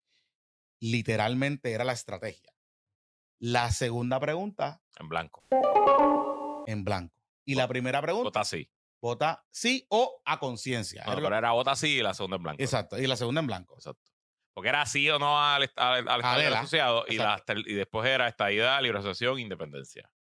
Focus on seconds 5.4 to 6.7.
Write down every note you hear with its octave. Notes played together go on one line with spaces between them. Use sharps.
C4
D5
G#4
C#5
D4